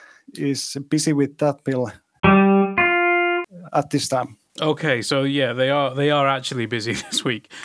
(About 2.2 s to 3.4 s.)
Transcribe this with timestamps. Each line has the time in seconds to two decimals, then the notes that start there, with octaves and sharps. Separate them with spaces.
2.24 G3
2.78 F4